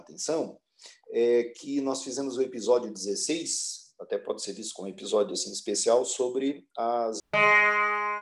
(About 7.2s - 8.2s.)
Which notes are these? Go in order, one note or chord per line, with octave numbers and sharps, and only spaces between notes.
G#3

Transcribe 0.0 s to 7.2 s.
atenção é que nós fizemos o episódio 16, até pode ser visto como um episódio assim, especial, sobre as